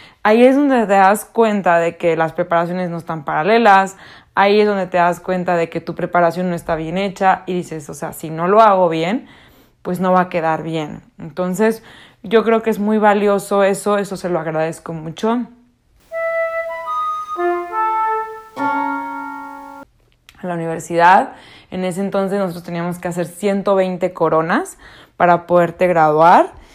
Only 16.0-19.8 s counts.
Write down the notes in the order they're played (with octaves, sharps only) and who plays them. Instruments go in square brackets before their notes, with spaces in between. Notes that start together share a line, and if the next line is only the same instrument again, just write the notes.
[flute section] E5
B5
D#6
F4
A4
[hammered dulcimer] C#4 A5 A#5 C#6